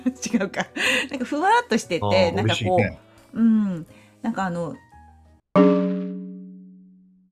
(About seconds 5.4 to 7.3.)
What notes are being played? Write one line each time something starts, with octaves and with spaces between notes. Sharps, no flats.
F#3 C#4 D4 G#4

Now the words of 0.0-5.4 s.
違うか。なんかふわーっとしてあて、ーなんかこう、うん、なんかあの、